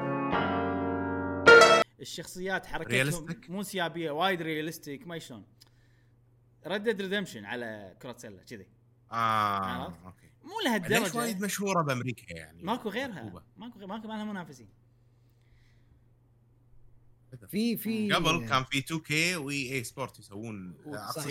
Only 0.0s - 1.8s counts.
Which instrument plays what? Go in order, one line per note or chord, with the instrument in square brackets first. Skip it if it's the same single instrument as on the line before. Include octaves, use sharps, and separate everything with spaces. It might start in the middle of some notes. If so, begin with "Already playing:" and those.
Already playing: [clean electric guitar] C#3 F3 A3 C#4
F#2 D3 G3 A#3
[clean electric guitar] D3 F3 A3 [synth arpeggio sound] A#4
[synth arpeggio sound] E5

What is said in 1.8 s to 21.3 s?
الشخصيات حركتهم؟ مو انسيابيه وايد realistic ما شلون Red Dead Redemption على كرة سلة كذي آه؟ أوكي مو ليش وايد لهالدرجه مشهورة بأمريكا يعني ماكو غيرها. ماكو غير ماكو ما لها منافسين في في قبل كان في 2K و EA Sport يسوون و- أقصد.